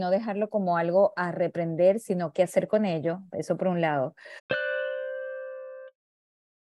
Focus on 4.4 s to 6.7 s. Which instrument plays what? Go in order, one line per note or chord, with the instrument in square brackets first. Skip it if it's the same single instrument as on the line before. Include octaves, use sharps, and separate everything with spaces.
[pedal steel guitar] C5 D5 F#6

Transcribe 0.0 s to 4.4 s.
no dejarlo como algo a reprender, sino qué hacer con ello, eso por un lado.